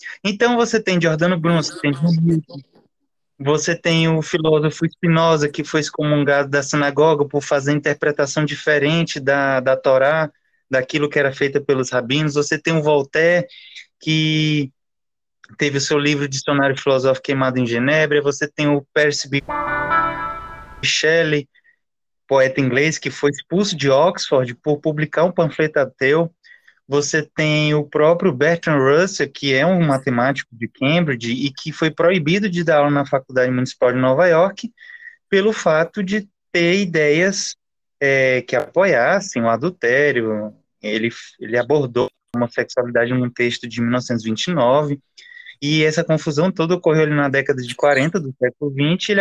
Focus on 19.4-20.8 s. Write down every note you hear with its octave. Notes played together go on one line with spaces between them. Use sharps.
E3 D4
C3 D4
F2
E4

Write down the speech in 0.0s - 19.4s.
Então você tem Giordano Bruno, você tem você tem o filósofo Spinoza, que foi excomungado da sinagoga por fazer interpretação diferente da, da Torá, daquilo que era feito pelos rabinos. Você tem o Voltaire, que teve o seu livro Dicionário Filosófico queimado em Genebra. Você tem o Percy B.